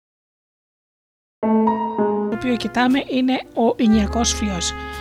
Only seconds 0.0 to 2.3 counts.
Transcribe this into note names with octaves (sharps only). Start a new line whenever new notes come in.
A3
A#5
G#3